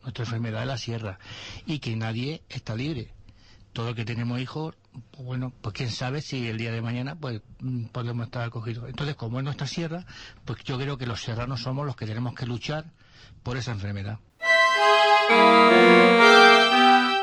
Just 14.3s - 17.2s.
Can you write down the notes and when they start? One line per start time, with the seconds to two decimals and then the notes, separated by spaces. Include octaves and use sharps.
14.43 E5 C6 G6 B6
14.78 G#4
15.30 G3 A#3 E4 F5 B5 D#6
15.70 F#3 B3 F4 C#5
16.19 G#4 A#4 E5 G5 D6 E6 G6 C7
16.72 B3 G4